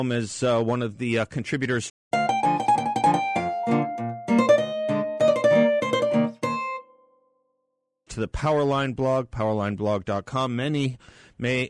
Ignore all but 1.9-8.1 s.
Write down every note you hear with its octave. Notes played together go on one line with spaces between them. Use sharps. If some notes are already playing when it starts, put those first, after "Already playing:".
D2 F5
G5
D3 F3 G#5
G5
G#5
D#2 G5
G#5
G5
D3 F3 G#5
G5
F2 F5
D3 F3 A#3
A#2
G3 A#3
C5
D5
D2 D#5
D3 G#3
D#2 D#5
D5
C5
D5
D#3 G3 A#3
D2 C5
C5
D5
C3 D#3 A#3
D#2 C5